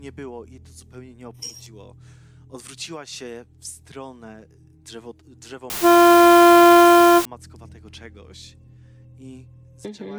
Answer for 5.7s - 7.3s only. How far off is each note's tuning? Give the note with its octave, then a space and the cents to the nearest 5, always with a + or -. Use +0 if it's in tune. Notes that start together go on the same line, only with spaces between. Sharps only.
F4 -20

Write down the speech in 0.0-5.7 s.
nie było i to zupełnie nie obchodziło. Odwróciła się w stronę drzewo, drzewo